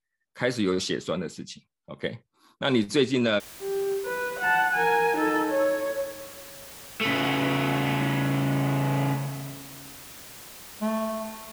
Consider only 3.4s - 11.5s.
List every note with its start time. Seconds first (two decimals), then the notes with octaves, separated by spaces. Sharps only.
3.61 G4
4.05 B4
4.39 F#5 A5
4.74 A#4 G#5
5.17 D#4 A4
5.50 C#5
7.01 C#3 A3
10.82 A3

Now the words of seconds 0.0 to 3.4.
开始有血栓的事情。OK，那你最近呢？